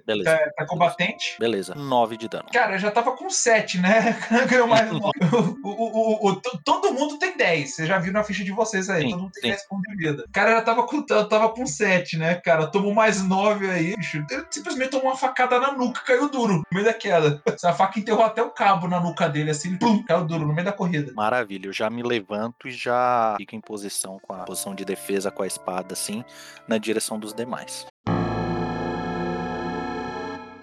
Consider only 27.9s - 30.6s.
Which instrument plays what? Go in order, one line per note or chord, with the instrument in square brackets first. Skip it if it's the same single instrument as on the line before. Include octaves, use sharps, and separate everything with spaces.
[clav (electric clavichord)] A1 [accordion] F#2 A4 G#5 [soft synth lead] F3 [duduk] B3